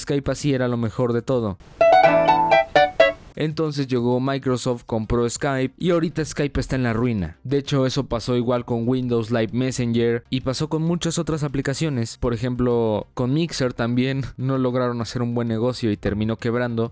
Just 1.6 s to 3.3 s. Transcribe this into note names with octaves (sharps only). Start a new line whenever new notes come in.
E5
F#5
A2 E3 B3 D4 E5 G5
F#5 A5
E5 G5
D5 F#5
C#5 E5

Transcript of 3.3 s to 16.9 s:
Entonces llegó Microsoft, compró Skype y ahorita Skype está en la ruina. De hecho eso pasó igual con Windows Live Messenger y pasó con muchas otras aplicaciones. Por ejemplo con Mixer también no lograron hacer un buen negocio y terminó quebrando.